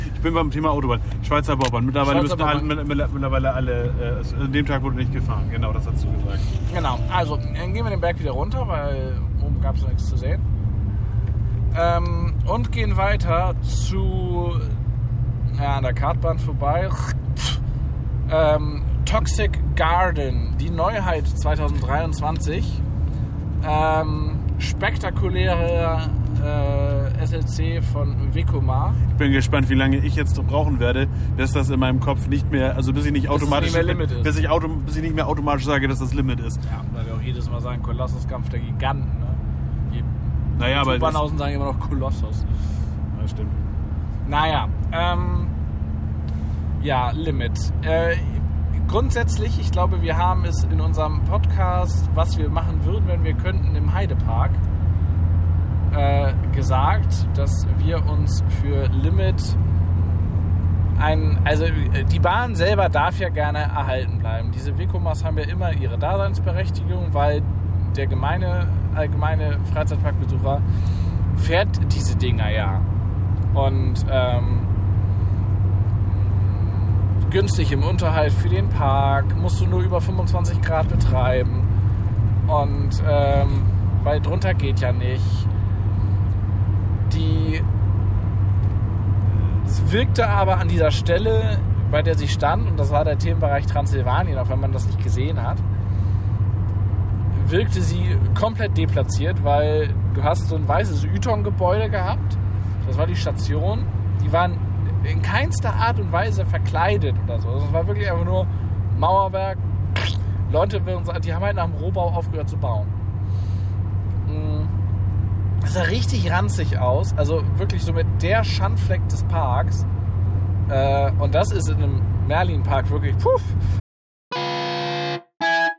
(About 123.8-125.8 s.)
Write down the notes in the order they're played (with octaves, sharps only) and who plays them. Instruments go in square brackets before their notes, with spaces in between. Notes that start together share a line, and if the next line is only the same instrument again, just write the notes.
[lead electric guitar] F4 B4
[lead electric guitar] E4 [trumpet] G#5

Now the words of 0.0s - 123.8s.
ich bin beim Thema Autobahn. Schweizer Bobbahn. Mittlerweile, Schweizer müssen alle, Bobbahn. mittler- mittlerweile alle. Äh, an dem Tag wurde nicht gefahren. Genau, das hast du gesagt. Genau, also dann gehen wir den Berg wieder runter, weil oben gab es nichts zu sehen. Ähm, und gehen weiter zu ja, an der Kartbahn vorbei. Ähm, Toxic Garden, die Neuheit 2023. Ähm, spektakuläre äh, SLC von Vekoma. Ich bin gespannt, wie lange ich jetzt brauchen werde, bis das in meinem Kopf nicht mehr, also bis ich nicht es automatisch, nicht bis ich, auto, bis ich nicht mehr automatisch sage, dass das Limit ist. Ja, weil wir auch jedes Mal sagen, Kolossuskampf der Giganten. Ne? Die Naja, aber das, Banausen sagen immer noch Kolossus. ja, stimmt. Naja, ähm, ja, Limit. Äh, grundsätzlich, ich glaube, wir haben es in unserem Podcast, was wir machen würden, wenn wir könnten, im Heidepark, äh, gesagt, dass wir uns für Limit ein, also äh, die Bahn selber darf ja gerne erhalten bleiben. Diese Vekomas haben ja immer ihre Daseinsberechtigung, weil der gemeine, allgemeine Freizeitparkbesucher fährt diese Dinger ja. Und ähm, günstig im Unterhalt für den Park, musst du nur über 25 Grad betreiben. Und ähm, weil drunter geht ja nicht. Die es wirkte aber an dieser Stelle, bei der sie stand, und das war der Themenbereich Transsilvanien, auch wenn man das nicht gesehen hat, wirkte sie komplett deplatziert, weil du hast so ein weißes Yton-Gebäude gehabt. Das war die Station. Die waren in keinster Art und Weise verkleidet oder so. Das war wirklich einfach nur Mauerwerk. Leute, die haben halt nach dem Rohbau aufgehört zu bauen. Mm. Das sah richtig ranzig aus. Also wirklich so mit der Schandfleck des Parks. Äh, und das ist in einem Merlin-Park wirklich, puff,